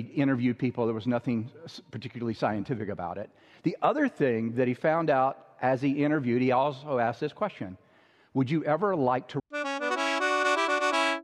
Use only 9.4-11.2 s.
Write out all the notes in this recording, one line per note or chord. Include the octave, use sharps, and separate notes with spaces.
D4
C#4
B3 D4
F#4
C#4 E4
D4 F#4
D4 F#4
E4 G4
D4 F#4
D4 F#4
C#4 E4